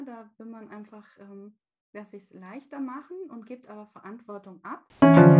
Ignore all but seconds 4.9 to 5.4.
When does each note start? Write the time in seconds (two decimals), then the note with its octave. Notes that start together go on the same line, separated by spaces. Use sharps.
5.02 E3 C#4
5.17 D3 F3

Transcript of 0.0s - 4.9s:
da will man einfach ähm, sich leichter machen und gibt aber Verantwortung ab